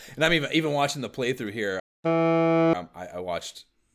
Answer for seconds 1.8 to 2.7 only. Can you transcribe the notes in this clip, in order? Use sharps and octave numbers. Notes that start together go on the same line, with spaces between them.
E3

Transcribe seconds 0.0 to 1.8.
And I'm even even watching the playthrough here.